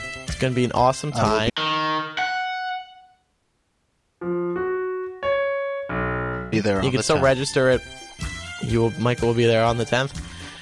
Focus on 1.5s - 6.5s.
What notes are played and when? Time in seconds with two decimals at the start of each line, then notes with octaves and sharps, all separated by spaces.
1.58 D#3
2.19 F#5
4.21 F3
4.56 F#4
5.23 C#5
5.89 B1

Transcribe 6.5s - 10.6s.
be there you on can the still 10th. register it. You will, Micah will be there on the 10th.